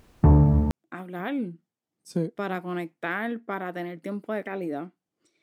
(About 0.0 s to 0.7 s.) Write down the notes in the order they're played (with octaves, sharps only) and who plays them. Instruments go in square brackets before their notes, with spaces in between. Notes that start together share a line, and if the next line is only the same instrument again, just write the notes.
[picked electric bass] D2 D3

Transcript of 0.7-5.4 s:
hablar? Sí, para conectar, para tener tiempo de calidad.